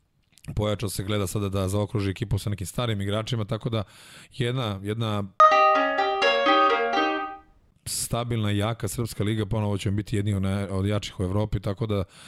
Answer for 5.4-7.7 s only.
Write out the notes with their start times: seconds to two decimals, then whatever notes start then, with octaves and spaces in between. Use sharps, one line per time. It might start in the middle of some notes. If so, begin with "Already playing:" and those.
Already playing: D#5
5.51 G4
5.75 C#4
5.98 G4
6.22 A#3 C#5
6.46 D#4 G4
6.70 A#3
6.93 D#4 G4